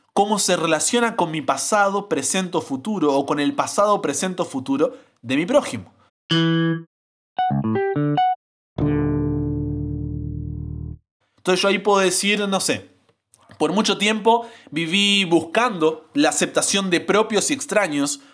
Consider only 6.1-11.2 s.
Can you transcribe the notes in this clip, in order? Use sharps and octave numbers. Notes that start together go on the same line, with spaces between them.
E3
F#5
C#2
A2
G4
D3
F#5
D#1 D3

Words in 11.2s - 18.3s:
Entonces yo ahí puedo decir, no sé, por mucho tiempo viví buscando la aceptación de propios y extraños